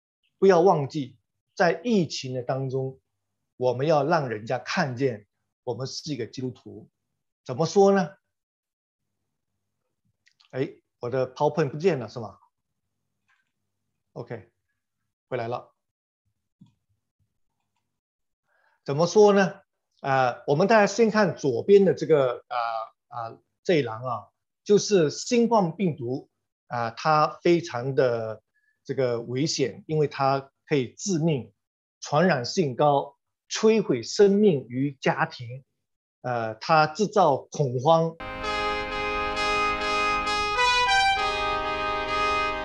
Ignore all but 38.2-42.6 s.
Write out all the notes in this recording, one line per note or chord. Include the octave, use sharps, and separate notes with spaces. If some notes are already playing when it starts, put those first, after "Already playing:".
Already playing: G#3 C4 D#4
G#4
G#4
G#4
G#4
G#4
B4
G5
C4 D#4 G4 G#4
G#4
G#4